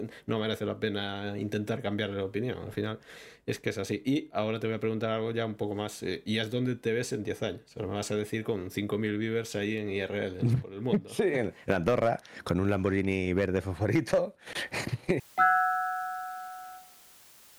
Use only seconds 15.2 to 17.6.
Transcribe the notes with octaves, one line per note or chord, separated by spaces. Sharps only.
F#5 E6 F#6 G#6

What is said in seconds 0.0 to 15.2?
no, merece la pena intentar cambiarle la opinión. Al final es que es así. Y ahora te voy a preguntar algo ya un poco más. Eh, ¿Y es dónde te ves en 10 años? O sea, me vas a decir con 5.000 viewers ahí en IRL por el mundo. sí, en Andorra, con un Lamborghini verde favorito.